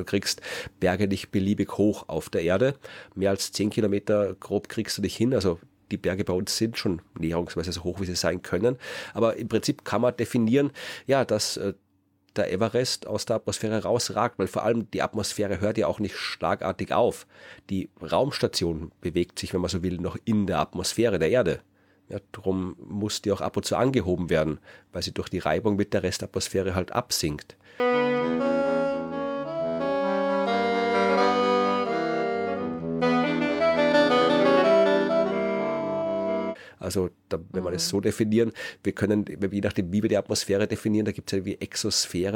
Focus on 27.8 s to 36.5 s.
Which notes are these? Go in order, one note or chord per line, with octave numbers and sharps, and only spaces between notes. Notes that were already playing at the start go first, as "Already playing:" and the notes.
Already playing: B3
D3
E2
E2 C#4
E2
E2
A#3 C#4
D3
E4
E2
G3 C#4
G3
G3
G2 A#3
G2
G3
C#4
G2 B3
G2
G3
E3 A#3
G3
G2
C#4
E2 B3
E2
E2 B3
E2 D4
D4
E2
E4
E2
D4
C#3 D4
B3
E2
D4
G3
C#4
F#4
G3 E4
E2 D4
G3 E4
F#4
A#3 E4
D3
G2
G2
A#3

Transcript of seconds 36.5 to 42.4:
Also da, wenn man es mhm. so definieren, wir können, je nachdem, wie wir die Atmosphäre definieren, da gibt es ja wie Exosphäre